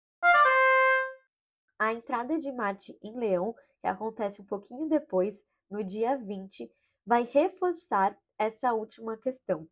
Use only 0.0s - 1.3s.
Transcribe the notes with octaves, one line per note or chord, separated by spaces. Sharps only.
F5
D5
C5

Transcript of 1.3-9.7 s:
A entrada de Marte em Leão, que acontece um pouquinho depois, no dia 20, vai reforçar essa última questão